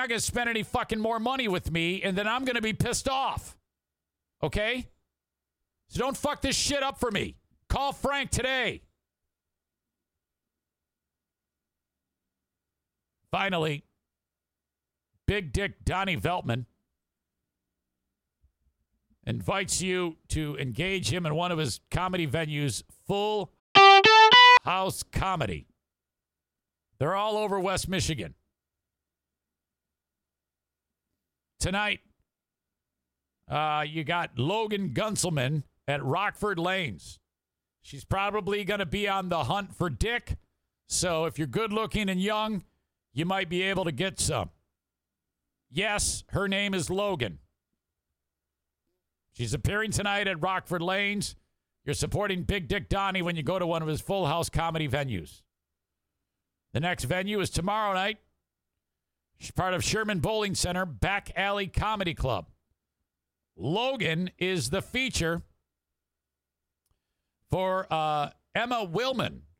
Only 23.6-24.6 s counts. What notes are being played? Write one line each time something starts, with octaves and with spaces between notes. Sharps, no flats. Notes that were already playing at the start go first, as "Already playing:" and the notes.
G4
A4
B4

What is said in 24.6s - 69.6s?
House Comedy. They're all over West Michigan. Tonight, uh, you got Logan Gunselman at Rockford Lanes. She's probably going to be on the hunt for Dick. So if you're good looking and young, you might be able to get some. Yes, her name is Logan. She's appearing tonight at Rockford Lanes. You're supporting Big Dick Donnie when you go to one of his full house comedy venues. The next venue is tomorrow night. She's part of Sherman Bowling Center Back Alley Comedy Club. Logan is the feature for uh, Emma Willmann